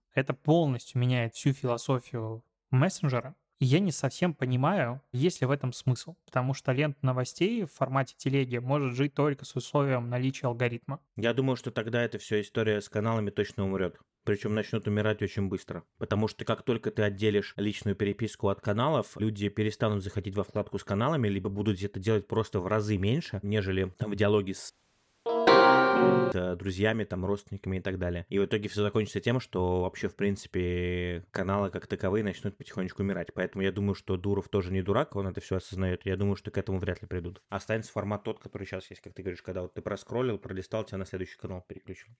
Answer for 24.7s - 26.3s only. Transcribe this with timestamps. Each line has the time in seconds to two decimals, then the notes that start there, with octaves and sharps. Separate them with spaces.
25.26 A#3 E4
25.47 C3 C4 G4 A#4 C#5
25.93 A#2 C#3 F#3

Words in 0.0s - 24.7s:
Это полностью меняет всю философию мессенджера. И я не совсем понимаю, есть ли в этом смысл, потому что лента новостей в формате телеги может жить только с условием наличия алгоритма. Я думаю, что тогда эта вся история с каналами точно умрет причем начнут умирать очень быстро. Потому что как только ты отделишь личную переписку от каналов, люди перестанут заходить во вкладку с каналами, либо будут это делать просто в разы меньше, нежели там, в диалоге с